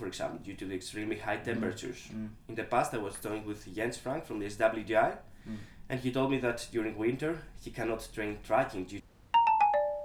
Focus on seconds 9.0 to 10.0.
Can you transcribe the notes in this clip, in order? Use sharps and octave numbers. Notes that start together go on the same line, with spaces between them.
A#5
A5
G#5
D5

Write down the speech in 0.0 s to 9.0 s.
for example, due to the extremely high temperatures. Mm. In the past, I was talking with Jens Frank from the SWDI, Mm. And he told me that during winter he cannot train tracking due